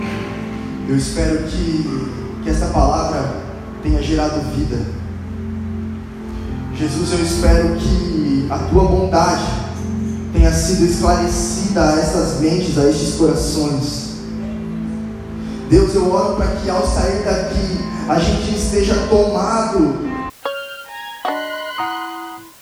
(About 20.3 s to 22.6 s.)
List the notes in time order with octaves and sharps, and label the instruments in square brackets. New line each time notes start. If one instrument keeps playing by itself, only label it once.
[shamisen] C#5 [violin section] F6 G6
[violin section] G#5 A#5 G#6
[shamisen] D4 F#4 [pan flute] D#5 [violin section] B5 C6 F#6
[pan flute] E4 [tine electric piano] F#5 A#5 D#6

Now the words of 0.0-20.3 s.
eu espero que, que essa palavra tenha gerado vida. Jesus, eu espero que a tua bondade tenha sido esclarecida a essas mentes, a estes corações. Deus, eu oro para que ao sair daqui a gente esteja tomado